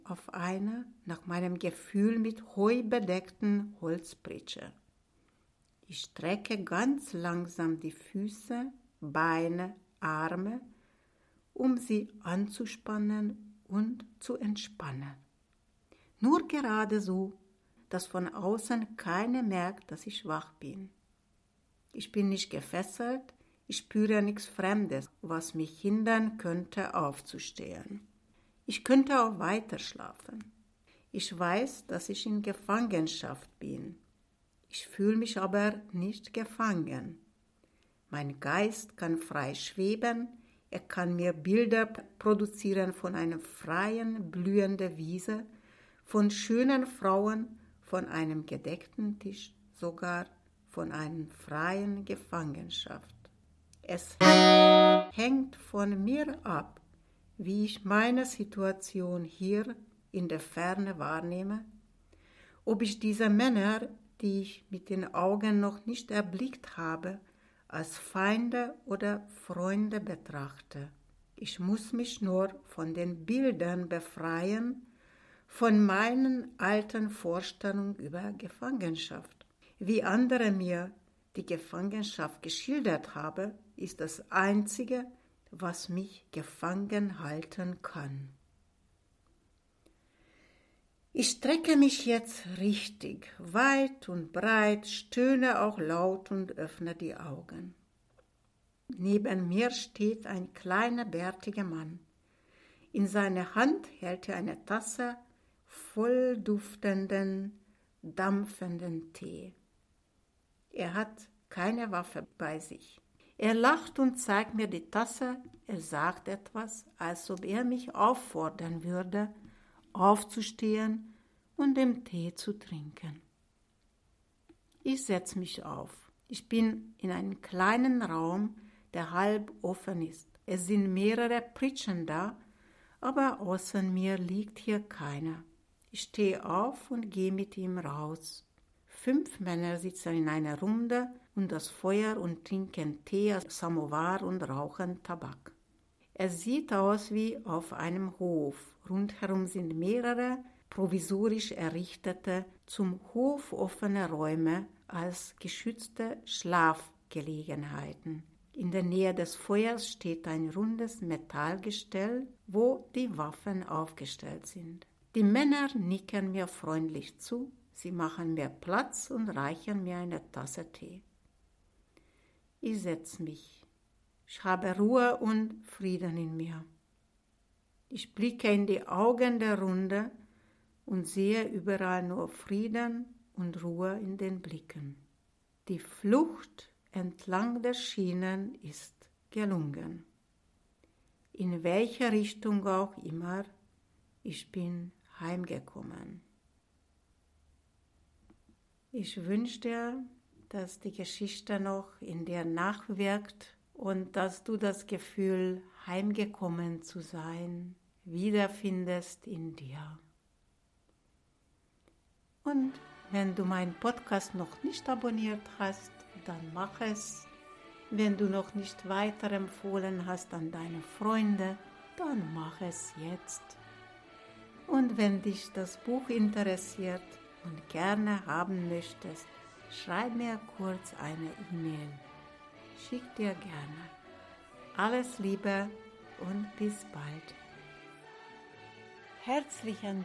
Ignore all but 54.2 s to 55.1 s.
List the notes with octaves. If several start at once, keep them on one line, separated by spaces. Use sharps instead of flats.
F#3 D#4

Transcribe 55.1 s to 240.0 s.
hängt von mir ab, wie ich meine Situation hier in der Ferne wahrnehme, ob ich diese Männer, die ich mit den Augen noch nicht erblickt habe, als Feinde oder Freunde betrachte. Ich muss mich nur von den Bildern befreien, von meinen alten Vorstellungen über Gefangenschaft. Wie andere mir die Gefangenschaft geschildert haben, ist das Einzige, was mich gefangen halten kann. Ich strecke mich jetzt richtig, weit und breit, stöhne auch laut und öffne die Augen. Neben mir steht ein kleiner bärtiger Mann. In seiner Hand hält er eine Tasse voll duftenden, dampfenden Tee. Er hat keine Waffe bei sich. Er lacht und zeigt mir die Tasse. Er sagt etwas, als ob er mich auffordern würde, aufzustehen und den Tee zu trinken. Ich setze mich auf. Ich bin in einem kleinen Raum, der halb offen ist. Es sind mehrere Pritschen da, aber außer mir liegt hier keiner. Ich stehe auf und gehe mit ihm raus. Fünf Männer sitzen in einer Runde und das Feuer und trinken Tee Samovar und rauchen Tabak. Es sieht aus wie auf einem Hof. Rundherum sind mehrere provisorisch errichtete, zum Hof offene Räume als geschützte Schlafgelegenheiten. In der Nähe des Feuers steht ein rundes Metallgestell, wo die Waffen aufgestellt sind. Die Männer nicken mir freundlich zu, sie machen mir Platz und reichen mir eine Tasse Tee. Ich setze mich. Ich habe Ruhe und Frieden in mir. Ich blicke in die Augen der Runde und sehe überall nur Frieden und Ruhe in den Blicken. Die Flucht entlang der Schienen ist gelungen. In welcher Richtung auch immer, ich bin heimgekommen. Ich wünsche dir, dass die Geschichte noch in dir nachwirkt und dass du das Gefühl, heimgekommen zu sein, wiederfindest in dir. Und wenn du meinen Podcast noch nicht abonniert hast, dann mach es. Wenn du noch nicht weiterempfohlen hast an deine Freunde, dann mach es jetzt. Und wenn dich das Buch interessiert und gerne haben möchtest, schreib mir kurz eine E-Mail. Schick dir gerne. Alles Liebe und bis bald. Herzlichen